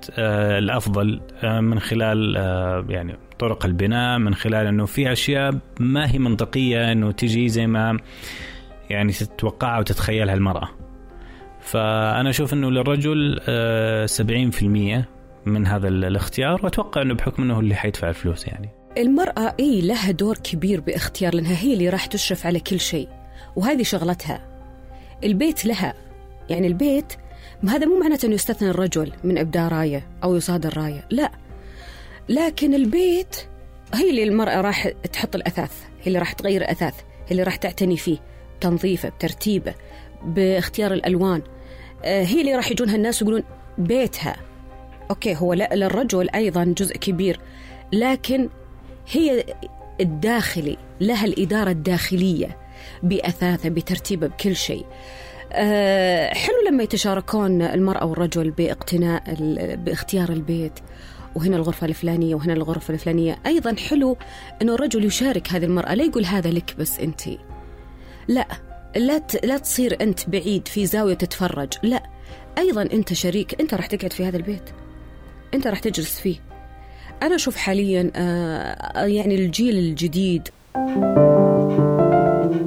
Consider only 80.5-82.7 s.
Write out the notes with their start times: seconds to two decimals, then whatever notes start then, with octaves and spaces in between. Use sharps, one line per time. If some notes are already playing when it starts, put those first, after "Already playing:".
80.75 C4 G5
80.96 G3
81.02 E5
81.16 D3 D5
81.37 G3
81.57 D3
81.78 D3
81.99 F3 E5
82.12 F5
82.19 F3
82.26 E5
82.40 E3